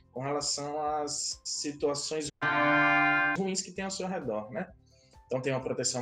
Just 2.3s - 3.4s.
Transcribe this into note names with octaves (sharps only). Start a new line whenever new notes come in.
D3 F4 G5